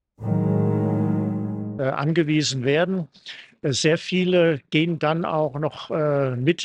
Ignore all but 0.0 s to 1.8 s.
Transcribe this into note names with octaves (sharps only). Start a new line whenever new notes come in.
A2 D#3 F#3 G#3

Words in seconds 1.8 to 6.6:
angewiesen werden. Sehr viele gehen dann auch noch äh, mit